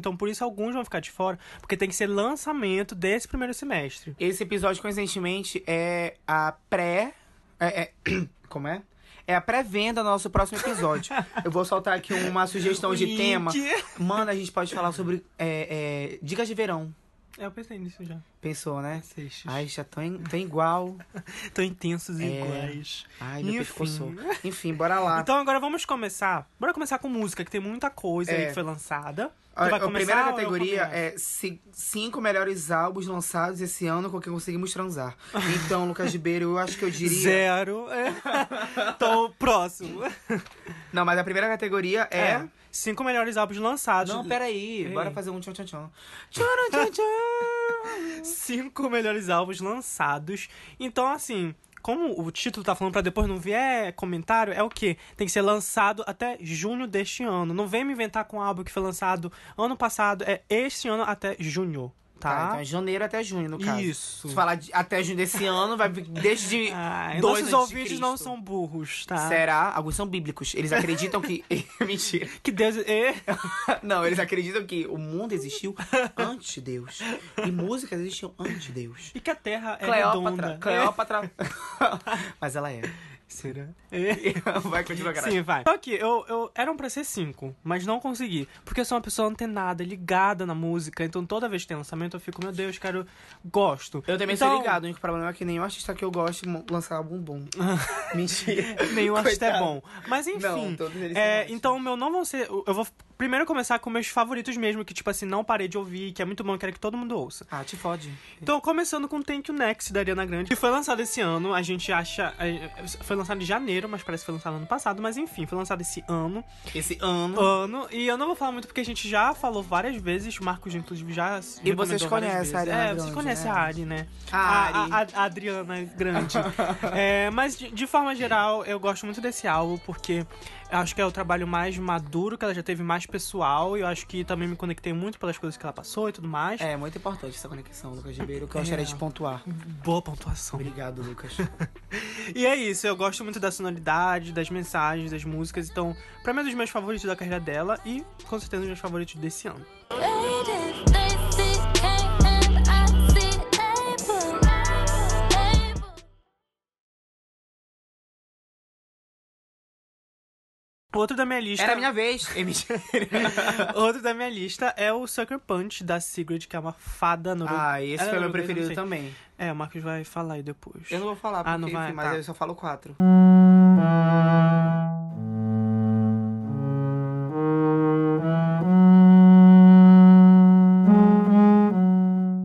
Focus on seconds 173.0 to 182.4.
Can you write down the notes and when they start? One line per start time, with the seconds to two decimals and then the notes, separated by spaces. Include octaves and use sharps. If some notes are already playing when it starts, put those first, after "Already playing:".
Already playing: F#3
173.80 E3
175.13 A2
176.45 C#3
177.34 D#3
178.21 E3
178.66 F#3
180.85 G#3
181.29 G#3
181.74 F#3